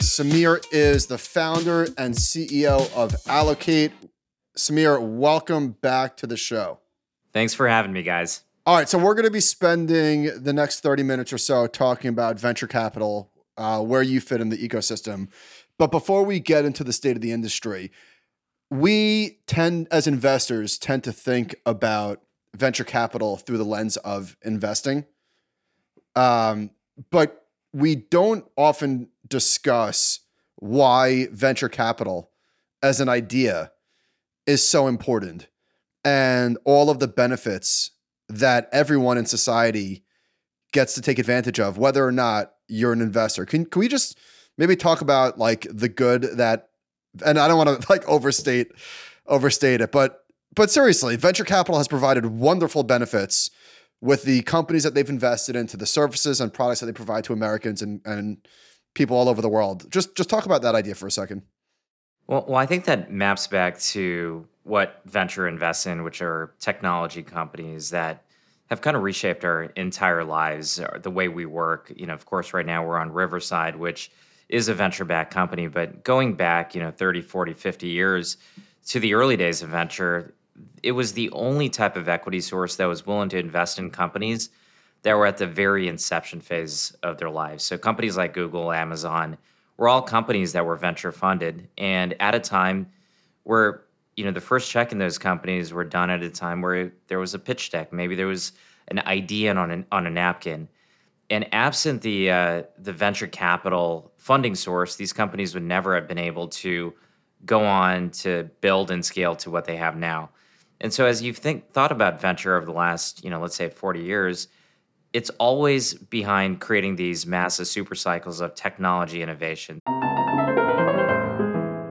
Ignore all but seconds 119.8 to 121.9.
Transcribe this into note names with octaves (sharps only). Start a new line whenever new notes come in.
C3 A#5
C#2 A5
F2 A#5
A5
C#3
E5
A3 C5
A#4
A#1
B4
E3 C5
C#5
G3 C5
A1 C5
A1
G#3
E3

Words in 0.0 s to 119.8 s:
Samir is the founder and CEO of Allocate. Samir, welcome back to the show. Thanks for having me, guys. All right, so we're going to be spending the next 30 minutes or so talking about venture capital, uh, where you fit in the ecosystem. But before we get into the state of the industry, we tend as investors tend to think about venture capital through the lens of investing um, but we don't often discuss why venture capital as an idea is so important and all of the benefits that everyone in society gets to take advantage of whether or not you're an investor can, can we just maybe talk about like the good that and I don't want to like overstate overstate it, but but seriously, venture capital has provided wonderful benefits with the companies that they've invested into the services and products that they provide to Americans and, and people all over the world. Just just talk about that idea for a second. Well, well, I think that maps back to what venture invests in, which are technology companies that have kind of reshaped our entire lives, uh, the way we work. You know, of course, right now we're on Riverside, which is a venture backed company. But going back, you know, 30, 40, 50 years to the early days of venture, it was the only type of equity source that was willing to invest in companies that were at the very inception phase of their lives. So companies like Google, Amazon were all companies that were venture funded. And at a time where, you know, the first check in those companies were done at a time where there was a pitch deck, maybe there was an idea on, an, on a napkin and absent the uh, the venture capital funding source, these companies would never have been able to go on to build and scale to what they have now. And so, as you've think thought about venture over the last, you know, let's say forty years, it's always behind creating these massive super cycles of technology innovation.